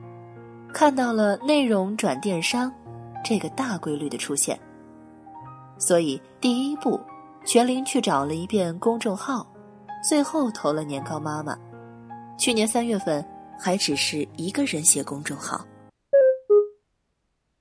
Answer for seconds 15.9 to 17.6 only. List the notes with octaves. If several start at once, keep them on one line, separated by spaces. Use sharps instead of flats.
C#5
C5
G#4